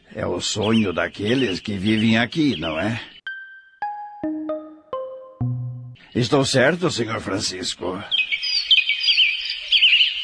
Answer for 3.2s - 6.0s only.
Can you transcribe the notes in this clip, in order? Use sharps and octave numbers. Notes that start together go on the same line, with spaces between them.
G6
G#5
D#4
D#5
C5
B2